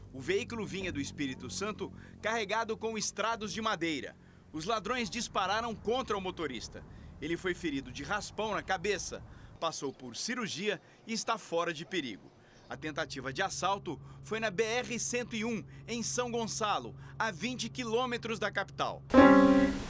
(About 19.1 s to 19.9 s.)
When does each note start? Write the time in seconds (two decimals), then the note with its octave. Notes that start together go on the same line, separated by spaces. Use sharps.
19.14 C4
19.17 C#4
19.21 G3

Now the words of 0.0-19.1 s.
O veículo vinha do Espírito Santo carregado com estrados de madeira. Os ladrões dispararam contra o motorista. Ele foi ferido de raspão na cabeça, passou por cirurgia e está fora de perigo. A tentativa de assalto foi na BR-101, em São Gonçalo, a 20 quilômetros da capital.